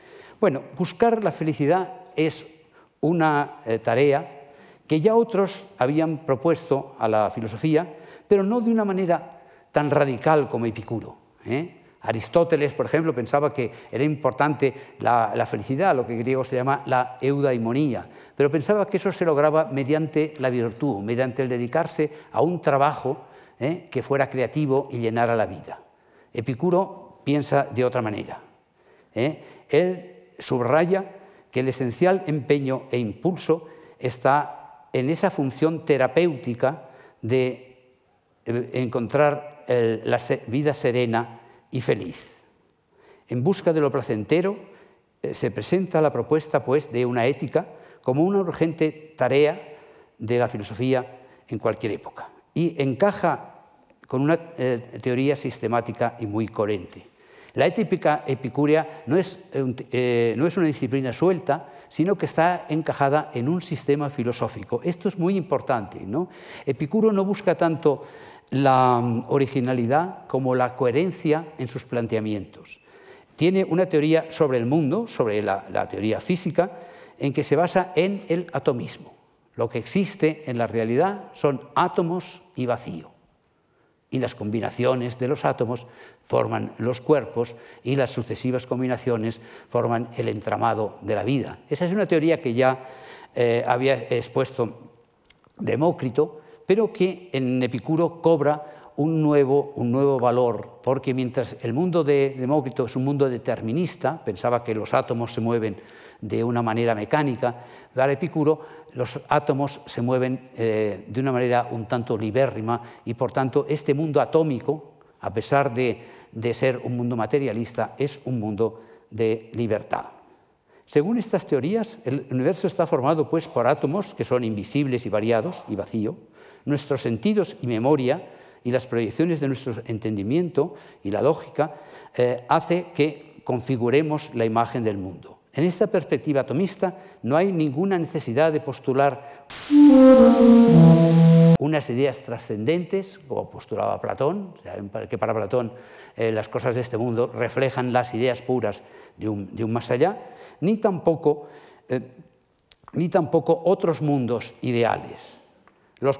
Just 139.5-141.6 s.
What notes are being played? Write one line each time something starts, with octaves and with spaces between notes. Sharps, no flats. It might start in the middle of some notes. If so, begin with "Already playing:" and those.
D4
C4
A#3
A#3
E3
E3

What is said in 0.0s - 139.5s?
Bueno, buscar la felicidad es una eh, tarea que ya otros habían propuesto a la filosofía, pero no de una manera tan radical como Epicuro. ¿eh? Aristóteles, por ejemplo, pensaba que era importante la, felicidad, lo que en griego se llama la eudaimonía, pero pensaba que eso se lograba mediante la virtud, mediante el dedicarse a un trabajo ¿eh? que fuera creativo y llenara la vida. Epicuro piensa de otra manera. Él subraya que el esencial empeño e impulso está en esa función terapéutica de eh, encontrar la vida serena y feliz. En busca de lo placentero eh, se presenta la propuesta pues, de una ética como una urgente tarea de la filosofía en cualquier época y encaja con una eh, teoría sistemática y muy coherente. La ética epicúrea no es, eh, no es, una disciplina suelta, sino que está encajada en un sistema filosófico. Esto es muy importante. ¿no? Epicuro no busca tanto la mm, originalidad como la coherencia en sus planteamientos. Tiene una teoría sobre el mundo, sobre la, teoría física, en que se basa en el atomismo. Lo que existe en la realidad son átomos y vacío. Y las combinaciones de los átomos forman los cuerpos y las sucesivas combinaciones forman el entramado de la vida. Esa es una teoría que ya eh, había expuesto Demócrito pero que en Epicuro cobra un nuevo, un nuevo valor, porque mientras el mundo de Demócrito es un mundo determinista, pensaba que los átomos se mueven de una manera mecánica, para Epicuro los átomos se mueven eh, de una manera un tanto libérrima y por tanto este mundo atómico, a pesar de, de ser un mundo materialista, es un mundo de libertad. Según estas teorías, el universo está formado pues, por átomos que son invisibles y variados y vacío, nuestros sentidos y memoria y las proyecciones de nuestro entendimiento y la lógica eh, hace que configuremos la imagen del mundo. En esta perspectiva atomista no hay ninguna necesidad de postular